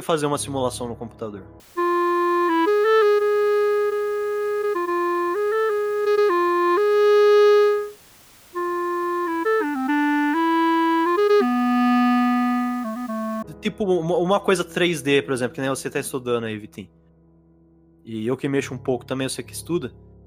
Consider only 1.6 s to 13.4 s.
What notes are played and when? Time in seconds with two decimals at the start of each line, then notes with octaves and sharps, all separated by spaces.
1.77 F4
2.49 E4
2.66 G#4
2.85 A4
3.02 G#4
3.20 G#4
3.92 G#4
4.63 G#4
4.75 F4
4.87 F4
5.35 G#4
5.52 A4
5.70 G#4
6.06 G#4
6.17 G#4
6.30 F4
6.77 G#4
8.55 F4
9.27 E4
9.45 A4
9.63 D4
9.75 C4
9.88 D4
10.34 E4
11.06 F4
11.17 G#4
11.29 G#4
11.41 B3
12.84 A3
12.95 B3
13.08 A3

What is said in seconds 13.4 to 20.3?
Tipo, uma, uma coisa 3D, por exemplo, que nem você tá estudando aí, Vitinho. E eu que mexo um pouco também, você que estuda.